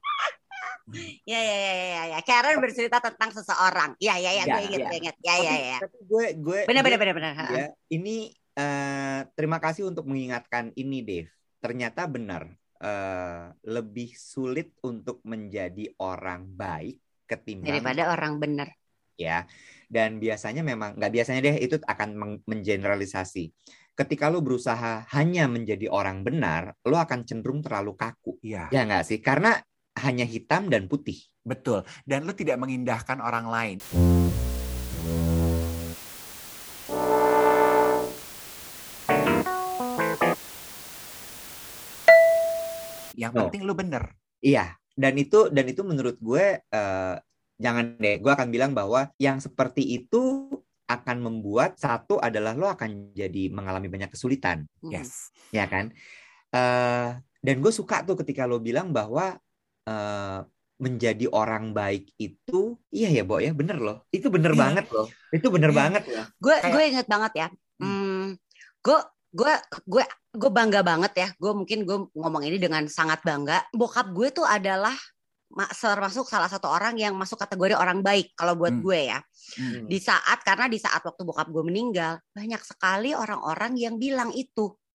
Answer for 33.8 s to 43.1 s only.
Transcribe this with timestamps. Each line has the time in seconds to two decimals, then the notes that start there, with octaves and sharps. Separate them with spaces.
33.93 F2
34.32 B1
34.90 E2
36.91 B1 D4 A4
39.09 B1 D3 D#3 F#3 A3 F#4
39.26 E2 G2 A#3 E4 F4
39.46 F#4
39.80 B3
39.98 E3 A3 B4 C5
40.21 E3 F3 B3 G#4 D5 D#5
42.08 E5